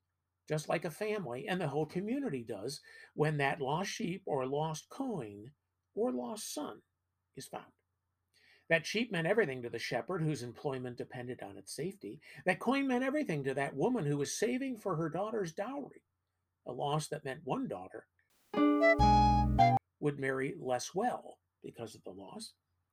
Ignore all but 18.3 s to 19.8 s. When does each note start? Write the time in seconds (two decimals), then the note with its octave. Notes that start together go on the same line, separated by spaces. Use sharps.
18.54 D4 G#4
18.81 E5
18.99 B1 G#3 G#5
19.59 B2 F5 G5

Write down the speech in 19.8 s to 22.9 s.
would marry less well because of the loss.